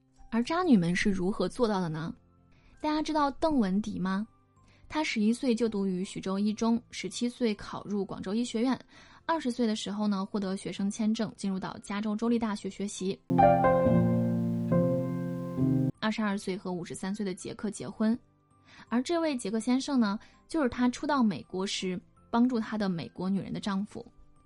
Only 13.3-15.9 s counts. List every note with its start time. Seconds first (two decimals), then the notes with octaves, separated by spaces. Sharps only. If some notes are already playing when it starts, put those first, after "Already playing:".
Already playing: C3 F3
13.38 G5
13.42 D5 F5
13.64 C5
13.85 A#2 F3
14.71 C3 F3 C5
15.57 C3 D#3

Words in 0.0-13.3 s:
而渣女们是如何做到的呢？大家知道邓文迪吗？她十一岁就读于徐州一中，十七岁考入广州医学院，二十岁的时候呢获得学生签证进入到加州州立大学学习。